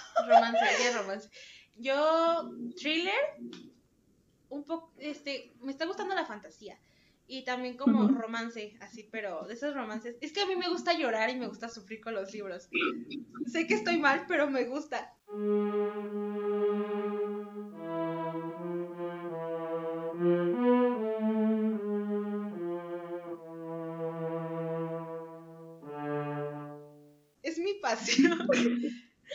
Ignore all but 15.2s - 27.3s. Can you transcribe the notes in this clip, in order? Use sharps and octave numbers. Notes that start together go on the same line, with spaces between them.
G#3 G#4
G#3 G#4
E3 E4
F3
F3
E3
F3
B3
A3
G#3
F3
E3
D3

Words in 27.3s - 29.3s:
Es mi pasión.